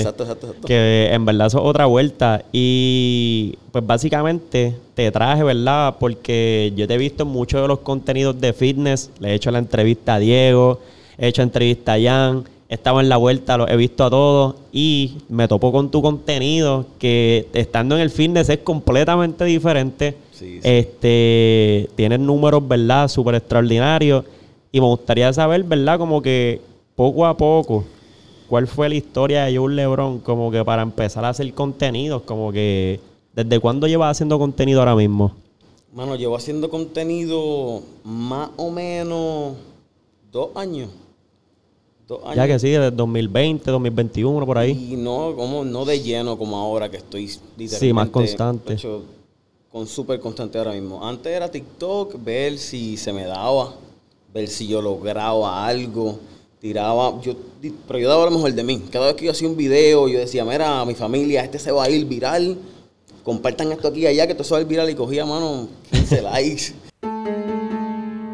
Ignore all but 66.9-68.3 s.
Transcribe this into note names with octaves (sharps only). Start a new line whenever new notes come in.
A3 A4
G#3 G#4
A3 A4
A3 A4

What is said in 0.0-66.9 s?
Exacto, exacto, exacto. Que en verdad eso es otra vuelta. Y pues básicamente te traje, ¿verdad? Porque yo te he visto en muchos de los contenidos de fitness. Le he hecho la entrevista a Diego, he hecho entrevista a Jan, he estado en la vuelta, los he visto a todos. Y me topo con tu contenido que estando en el fitness es completamente diferente. Sí, sí. Este, tienes números, ¿verdad? Súper extraordinarios. Y me gustaría saber, ¿verdad? Como que poco a poco, ¿cuál fue la historia de Joe Lebron? Como que para empezar a hacer contenidos, como que, ¿desde cuándo llevas haciendo contenido ahora mismo? Mano, llevo haciendo contenido más o menos dos años. Ya que sí, desde 2020, 2021, por ahí. Y no, como, no de lleno como ahora que estoy literalmente... Sí, más constante. hecho, con súper constante ahora mismo. Antes era TikTok, ver si se me daba, ver si yo lograba algo, tiraba... Yo, pero yo daba lo mejor de mí. Cada vez que yo hacía un video, yo decía, mira, mi familia, este se va a ir viral. Compartan esto aquí y allá, que esto se va a ir viral. Y cogía, mano, 15 likes,